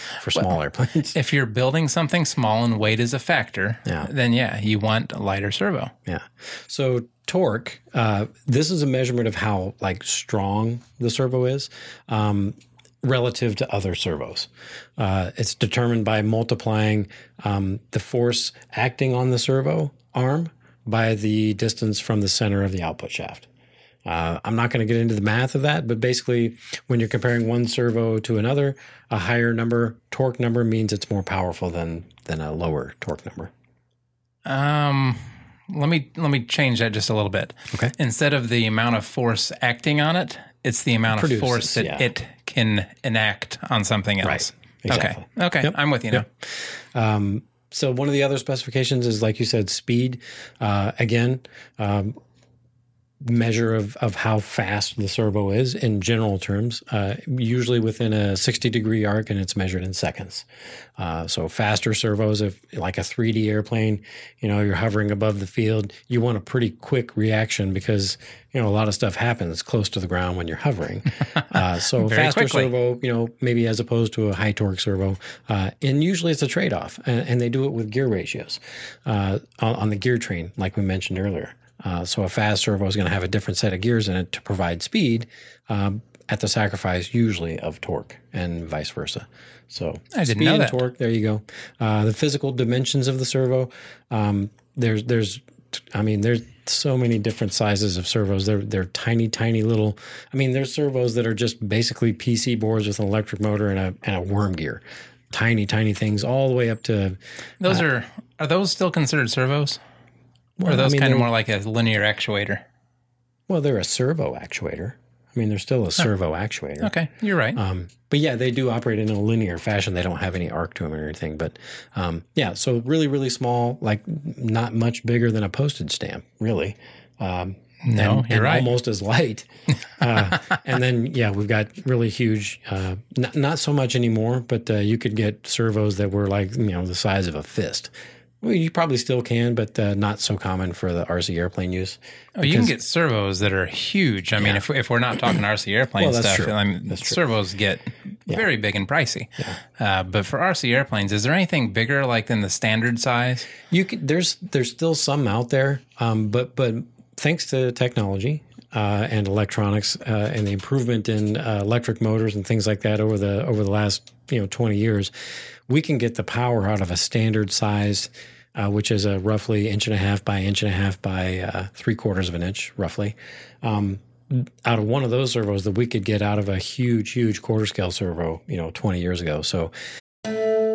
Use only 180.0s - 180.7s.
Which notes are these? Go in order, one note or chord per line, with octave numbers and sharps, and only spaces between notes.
A3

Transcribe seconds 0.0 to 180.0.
for small airplanes. If you're building something small and weight is a factor, Yeah. then yeah, you want a lighter servo. Yeah. So torque, uh, this is a measurement of how like strong the servo is um, relative to other servos. Uh, it's determined by multiplying um, the force acting on the servo arm by the distance from the center of the output shaft. Uh, I'm not going to get into the math of that, but basically, when you're comparing one servo to another, a higher number torque number means it's more powerful than than a lower torque number. Um, let me let me change that just a little bit. Okay. Instead of the amount of force acting on it, it's the amount Produces, of force that yeah. it can enact on something else. Right. exactly. Okay. Okay. Yep. I'm with you now. Um, so one of the other specifications is, like you said, speed. Uh, again, um, measure of, of how fast the servo is in general terms, uh, usually within a 60 degree arc and it's measured in seconds. Uh, so faster servos, if like a 3D airplane, you know, you're hovering above the field, you want a pretty quick reaction because, you know, a lot of stuff happens close to the ground when you're hovering. Uh, so faster quickly. servo, you know, maybe as opposed to a high torque servo. Uh, and usually it's a trade off and, and they do it with gear ratios uh, on, on the gear train, like we mentioned earlier. Uh, so a fast servo is going to have a different set of gears in it to provide speed um, at the sacrifice usually of torque and vice versa. So I didn't speed know and that. torque, there you go. Uh, the physical dimensions of the servo, um, there's there's I mean there's so many different sizes of servos. They're they're tiny tiny little. I mean there's servos that are just basically PC boards with an electric motor and a and a worm gear. Tiny tiny things all the way up to Those are are those still considered servos? Or are I those mean, kind of more like a linear actuator? Well, they're a servo actuator. I mean, they're still a servo actuator. Okay, you're right. Um, but yeah, they do operate in a linear fashion. They don't have any arc to them or anything. But um, yeah, so really, really small, like not much bigger than a postage stamp, really. Um, No, and, you're and right. almost as light. Uh, and then yeah, we've got really huge. Uh, not not so much anymore, but uh, you could get servos that were like you know the size of a fist. Well, you probably still can, but uh, not so common for the RC airplane use. Oh, you can get servos that are huge. I mean, if, if we're not talking RC airplane Well, stuff, true. I mean, servos get very big and pricey. Uh, but for RC airplanes, is there anything bigger like than the standard size? You could, there's there's still some out there, um, but but thanks to technology, uh, and electronics uh, and the improvement in uh, electric motors and things like that over the over the last you know 20 years, we can get the power out of a standard size, uh, which is a roughly inch and a half by inch and a half by uh, three quarters of an inch, roughly. Um, out of one of those servos that we could get out of a huge, huge quarter scale servo, you know, 20 years ago. So